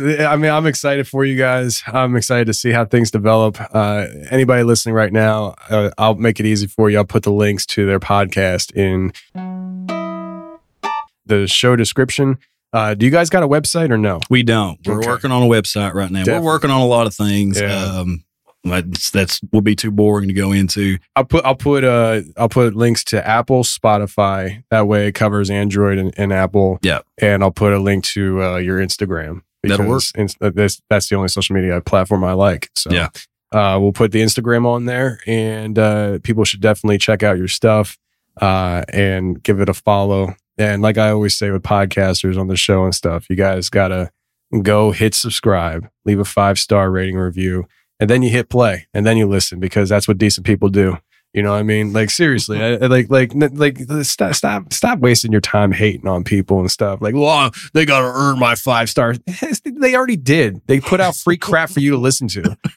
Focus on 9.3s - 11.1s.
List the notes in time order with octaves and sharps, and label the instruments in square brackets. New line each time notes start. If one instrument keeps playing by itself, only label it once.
[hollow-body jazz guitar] F#3 F#5
[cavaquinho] E4 D#5
D5 A5 A#5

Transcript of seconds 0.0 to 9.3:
I mean, I'm excited for you guys. I'm excited to see how things develop. Uh, anybody listening right now, uh, I'll make it easy for you. I'll put the links to their podcast in